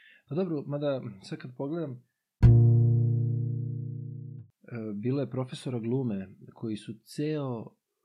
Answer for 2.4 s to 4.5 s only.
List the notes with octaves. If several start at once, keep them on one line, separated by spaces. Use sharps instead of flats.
A#2 D3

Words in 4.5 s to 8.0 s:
bilo je profesora glume koji su ceo,